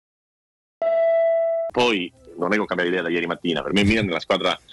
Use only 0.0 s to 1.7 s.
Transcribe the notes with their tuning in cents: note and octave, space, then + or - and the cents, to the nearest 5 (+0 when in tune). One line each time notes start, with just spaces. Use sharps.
E5 +10